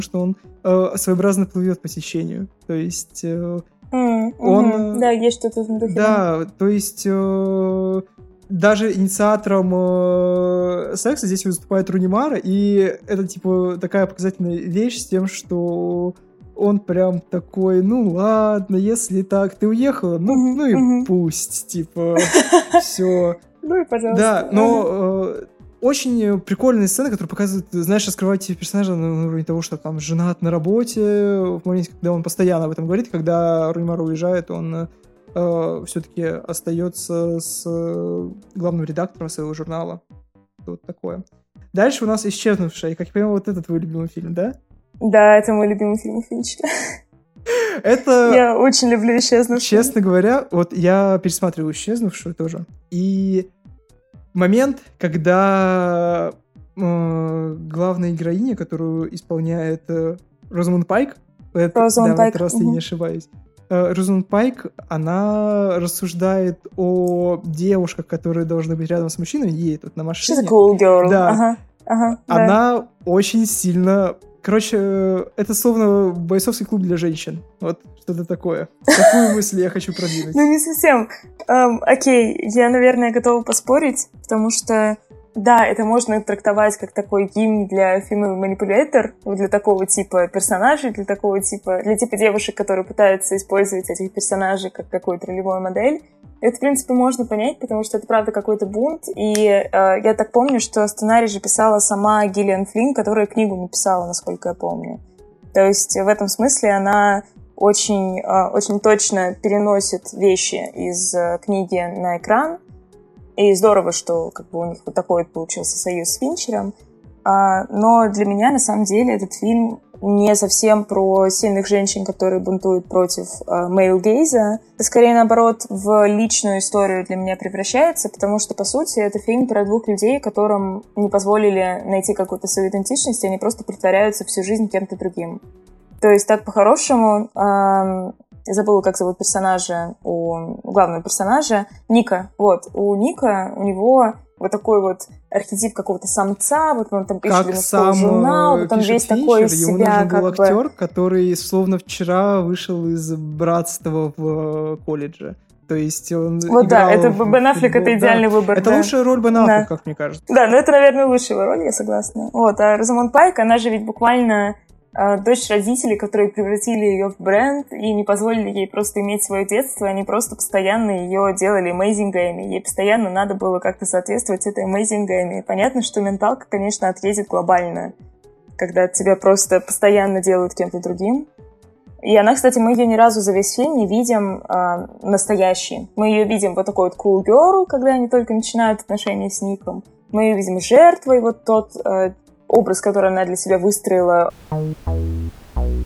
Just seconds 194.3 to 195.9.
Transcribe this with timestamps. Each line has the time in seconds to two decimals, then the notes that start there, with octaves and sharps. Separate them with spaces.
194.52 D#3
194.87 E2
195.56 B1